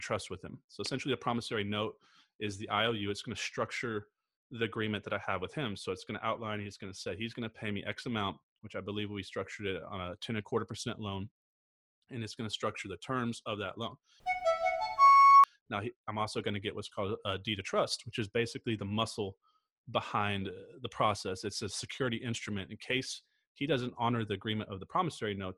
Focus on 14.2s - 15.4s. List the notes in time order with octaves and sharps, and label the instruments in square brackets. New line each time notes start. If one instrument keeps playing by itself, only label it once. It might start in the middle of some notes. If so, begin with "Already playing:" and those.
[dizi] F#5
E5
F#5
A5
C#6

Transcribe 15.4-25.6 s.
Now, I'm also going to get what's called a deed of trust, which is basically the muscle behind uh, the process. It's a security instrument in case he doesn't honor the agreement of the promissory note